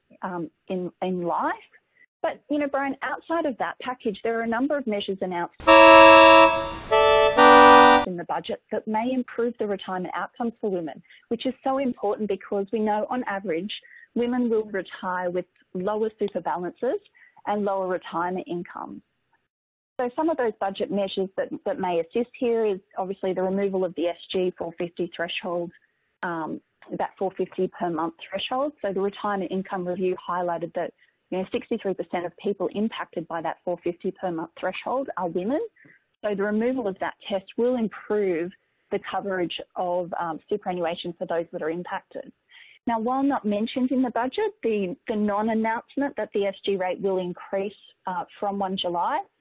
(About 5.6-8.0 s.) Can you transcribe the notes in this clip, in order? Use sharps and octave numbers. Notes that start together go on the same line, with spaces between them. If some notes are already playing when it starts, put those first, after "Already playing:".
E4 C#5 A#5 D6 E6
A4 D5 E5
B3 D4 B4 G5 A#5 D6